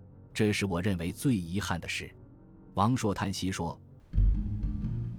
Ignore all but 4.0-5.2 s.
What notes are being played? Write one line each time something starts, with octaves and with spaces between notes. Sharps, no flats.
G1 G#2
G#2
D3
A#1 F3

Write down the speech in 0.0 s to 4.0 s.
这是我认为最遗憾的事。”王朔叹息说